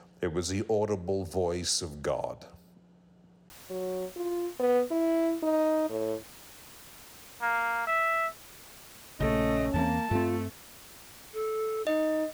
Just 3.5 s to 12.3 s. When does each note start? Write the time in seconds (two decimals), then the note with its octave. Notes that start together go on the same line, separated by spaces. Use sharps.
3.70 F#3
4.16 F4
4.60 B3
4.91 E4
5.43 D#4
5.90 A2
7.42 A#3
7.87 E5
9.20 A#1 C#3 A3 C#4 D#5
9.74 E2 E3 A#3 C4 A5
10.11 G2 A3 C4 F4
11.33 A4
11.87 D#4 D#5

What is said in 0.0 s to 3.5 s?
it was the audible voice of God.